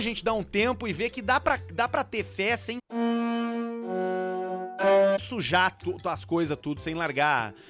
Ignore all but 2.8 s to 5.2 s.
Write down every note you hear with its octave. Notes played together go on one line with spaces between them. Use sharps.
A#3
F#3
G3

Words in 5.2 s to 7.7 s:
sujar tu- as coisas tudo, sem largar